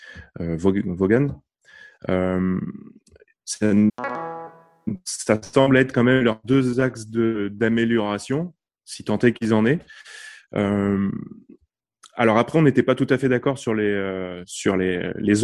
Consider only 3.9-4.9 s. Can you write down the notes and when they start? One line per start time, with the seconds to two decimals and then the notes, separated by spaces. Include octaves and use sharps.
3.98 B2
4.04 C#4
4.09 B2
4.15 E3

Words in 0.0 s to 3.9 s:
Vaughan. Ça,